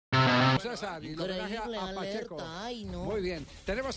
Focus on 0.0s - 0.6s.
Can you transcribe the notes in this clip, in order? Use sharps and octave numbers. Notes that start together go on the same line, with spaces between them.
C3
B2
C3